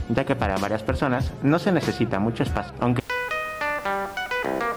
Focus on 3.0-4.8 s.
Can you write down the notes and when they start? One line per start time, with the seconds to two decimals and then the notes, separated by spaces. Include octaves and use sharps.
3.10 B4
3.31 D#5
3.61 D4
3.85 G3
4.17 F#5
4.31 B4
4.45 C2
4.61 A#3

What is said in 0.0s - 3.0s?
ya que para varias personas no se necesita mucho espacio, aunque